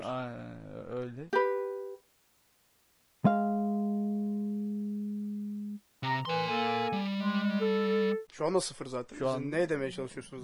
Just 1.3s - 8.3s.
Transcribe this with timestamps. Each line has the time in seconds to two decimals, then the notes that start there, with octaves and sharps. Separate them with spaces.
1.33 G4 B4
3.25 G#3 F5
6.03 C3 A#5
6.25 E3 A#4 C6
6.48 A#3 A4 G#5
6.92 G3
7.18 G#3
7.60 A4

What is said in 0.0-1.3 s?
Aynen, öyle.